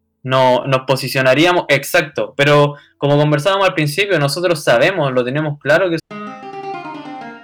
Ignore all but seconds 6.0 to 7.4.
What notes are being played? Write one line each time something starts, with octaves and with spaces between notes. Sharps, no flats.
G#3
C4
G4
G4
G4
F4
D#4
D4
C4
A#3